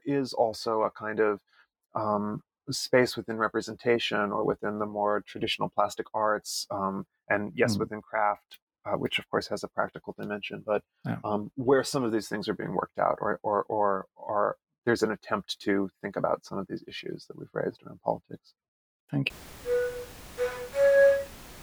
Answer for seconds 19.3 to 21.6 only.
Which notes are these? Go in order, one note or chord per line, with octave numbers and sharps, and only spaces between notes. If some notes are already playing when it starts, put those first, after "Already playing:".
B4
B4
C#5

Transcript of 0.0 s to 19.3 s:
is also a kind of um, space within representation or within the more traditional plastic arts, um, and yes, mm. within craft, uh, which of course has a practical dimension, but yeah. um, where some of these things are being worked out, or or or or there's an attempt to think about some of these issues that we've raised around politics. Thank